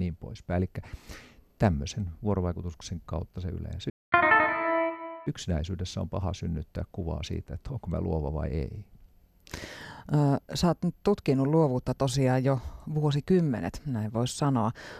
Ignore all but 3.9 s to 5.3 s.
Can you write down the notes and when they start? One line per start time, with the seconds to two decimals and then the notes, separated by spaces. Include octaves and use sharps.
4.14 F4
4.22 D#4
4.31 A4
4.40 D#4
4.48 E4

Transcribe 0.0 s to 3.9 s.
niin poispäin. Eli tämmöisen vuorovaikutuksen kautta se yleensä.